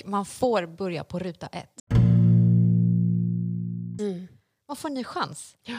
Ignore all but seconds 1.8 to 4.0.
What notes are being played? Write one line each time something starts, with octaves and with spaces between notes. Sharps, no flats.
A#2 F3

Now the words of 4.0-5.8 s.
Mm. Man får en ny chans.